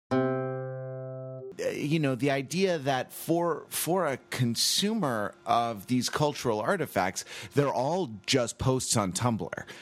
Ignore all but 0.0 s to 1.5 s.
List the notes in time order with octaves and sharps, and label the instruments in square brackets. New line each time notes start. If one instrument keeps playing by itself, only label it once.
[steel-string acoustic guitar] C3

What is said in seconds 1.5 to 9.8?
you know the idea that for for a consumer of these cultural artifacts they're all just posts on Tumblr